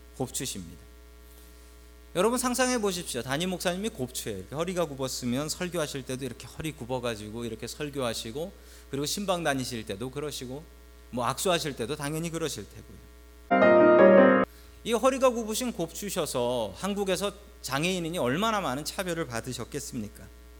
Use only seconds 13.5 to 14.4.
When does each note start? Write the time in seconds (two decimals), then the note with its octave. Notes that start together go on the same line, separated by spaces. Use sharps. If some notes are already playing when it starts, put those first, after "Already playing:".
Already playing: G3 C4 D#4 A#4 F5
13.62 A#2 D#5
13.80 D#4
13.99 G3 C#5
14.18 C4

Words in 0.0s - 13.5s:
곱추십니다. 여러분 상상해 보십시오. 담임 목사님이 곱추예요. 허리가 굽었으면 설교하실 때도 이렇게 허리 굽어가지고 이렇게 설교하시고 그리고 신방 다니실 때도 그러시고 뭐 악수하실 때도 당연히 그러실 테고요.